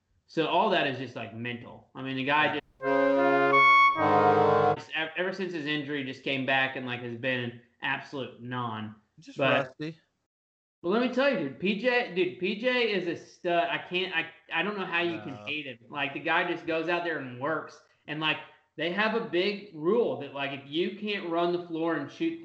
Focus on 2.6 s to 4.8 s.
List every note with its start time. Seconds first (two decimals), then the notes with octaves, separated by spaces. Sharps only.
2.82 C#3 C5
3.17 F4
3.53 C#6
3.97 G#2 D3 D#3 D#4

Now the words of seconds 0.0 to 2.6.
So all that is just like mental. I mean, the guy yeah.